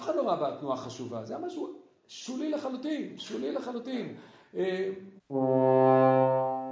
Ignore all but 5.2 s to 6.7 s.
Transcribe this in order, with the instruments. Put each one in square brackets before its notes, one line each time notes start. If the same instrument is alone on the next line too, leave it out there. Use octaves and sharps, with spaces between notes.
[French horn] C3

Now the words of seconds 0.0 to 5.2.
אחד לא ראה בה תנועה חשובה. זה היה משהו שולי לחלוטין, שולי לחלוטין. אה,